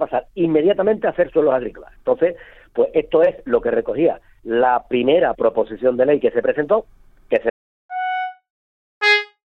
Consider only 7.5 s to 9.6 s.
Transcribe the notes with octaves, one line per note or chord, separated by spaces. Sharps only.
F#5
G#4